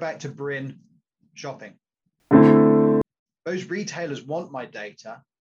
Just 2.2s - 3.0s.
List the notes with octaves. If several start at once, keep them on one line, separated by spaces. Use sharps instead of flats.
D3 A3 C4 E4 A4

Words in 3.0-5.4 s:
Those retailers want my data